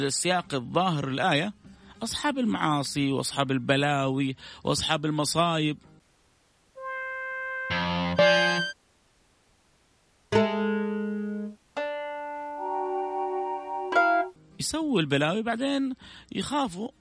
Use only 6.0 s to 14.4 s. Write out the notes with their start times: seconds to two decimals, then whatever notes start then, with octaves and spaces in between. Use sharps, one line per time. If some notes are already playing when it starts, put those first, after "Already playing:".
6.78 C5
7.71 F2
8.19 F3 D5 G#5 G6
10.32 G#3 A4
11.77 D4
12.58 F#4 G5 A#5
13.92 E4 F5